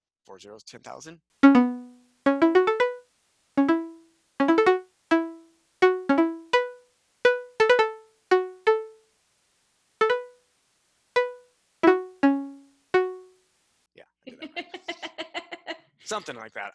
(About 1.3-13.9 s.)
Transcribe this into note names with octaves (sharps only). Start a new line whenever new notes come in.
C#4
B3
C#4
E4
F#4
A4
B4
C#4
E4
C#4
E4
A4
F#4
E4
F#4
C#4
E4
B4
B4
A4
B4
A4
F#4
A4
A4
B4
B4
E4
F#4
C#4
F#4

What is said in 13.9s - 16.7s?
Yeah. something like that.